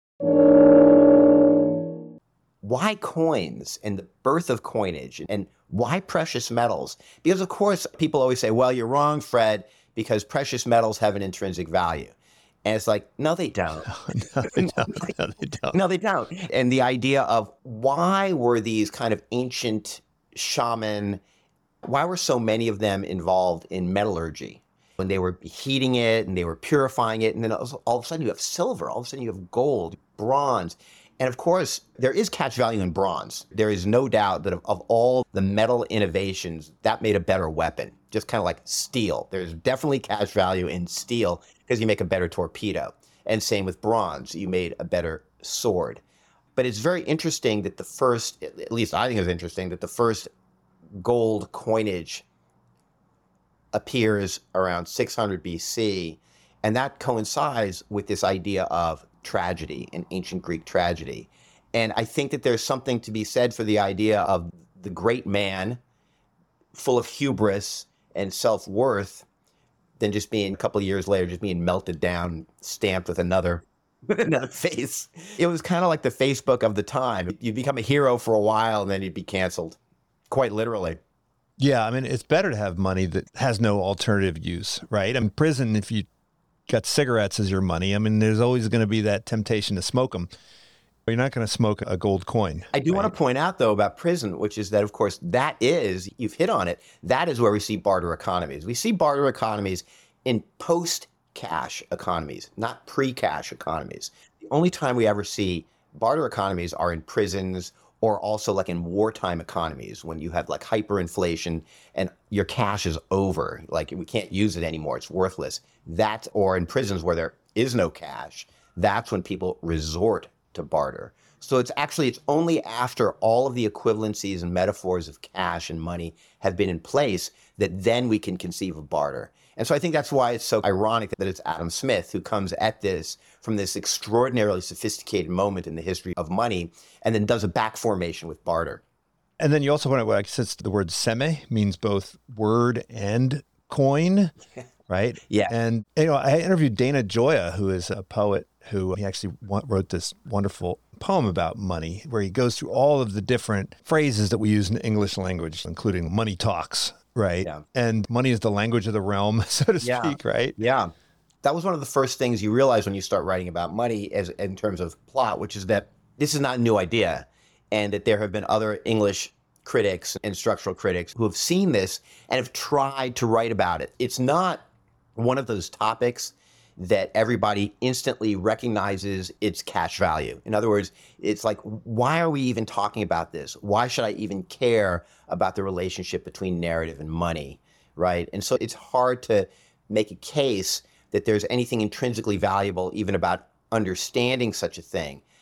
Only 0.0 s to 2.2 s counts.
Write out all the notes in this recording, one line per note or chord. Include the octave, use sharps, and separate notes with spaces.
G#2 E3 A#3 D4 C#5